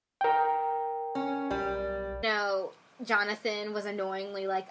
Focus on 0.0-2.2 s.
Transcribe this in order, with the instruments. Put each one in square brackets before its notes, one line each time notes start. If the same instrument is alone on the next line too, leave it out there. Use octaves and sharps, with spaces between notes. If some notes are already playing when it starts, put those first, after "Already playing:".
[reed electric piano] A#4 G5
[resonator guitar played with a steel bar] C#4
[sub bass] B1 [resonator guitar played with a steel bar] G3